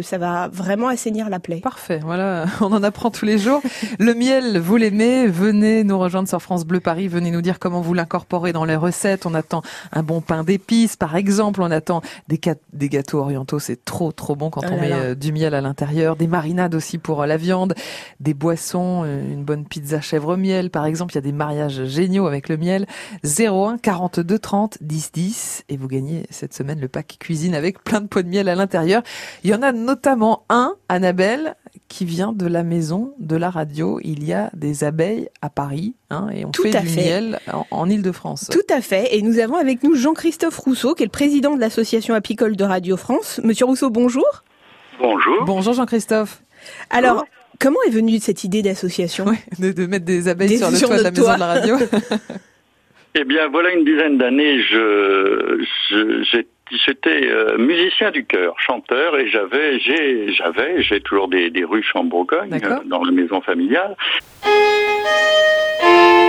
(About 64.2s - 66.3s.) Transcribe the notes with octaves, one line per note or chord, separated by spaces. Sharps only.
G#4
D#5
F4 A4